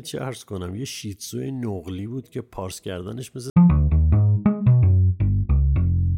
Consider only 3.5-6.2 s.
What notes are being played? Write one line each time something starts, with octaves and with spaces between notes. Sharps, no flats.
F3
D2
D#2
G#2
G#3
B2
F#2
G1
C#2
F1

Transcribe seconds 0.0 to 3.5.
چه ارز کنم یه شیتسوی نقلی بود که پارس کردنش مثل